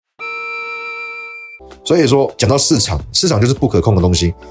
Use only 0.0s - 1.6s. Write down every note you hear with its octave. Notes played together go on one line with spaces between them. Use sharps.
A#4 E6 D7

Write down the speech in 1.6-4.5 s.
所以说，讲到市场，市场就是不可控的东西。